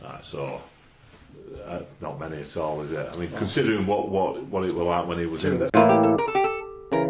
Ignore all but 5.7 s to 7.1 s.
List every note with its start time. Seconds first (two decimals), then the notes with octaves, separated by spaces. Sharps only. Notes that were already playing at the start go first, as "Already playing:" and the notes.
5.74 A2 E3 A#3 E4 F4
5.89 G4
6.03 A4
6.18 A#4
6.28 A4
6.35 G4
6.44 A4
6.92 C#3 E3 A#4